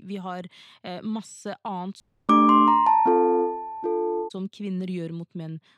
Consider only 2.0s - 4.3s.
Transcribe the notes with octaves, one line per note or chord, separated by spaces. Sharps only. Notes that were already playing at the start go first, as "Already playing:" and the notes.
A3 D4 G4 D6
C6
A#5
A5
C4 F4 A4
D4 F4 A4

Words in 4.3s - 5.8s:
som kvinner gjør mot menn.